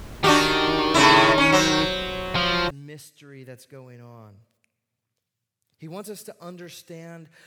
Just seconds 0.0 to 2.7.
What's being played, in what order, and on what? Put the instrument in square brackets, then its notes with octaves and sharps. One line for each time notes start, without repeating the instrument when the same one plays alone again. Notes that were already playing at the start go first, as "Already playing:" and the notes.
[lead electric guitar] D#3 [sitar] D4 F#4 G4
[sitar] A2 C#3 E4
C#4
F#3 C5
[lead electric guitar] F3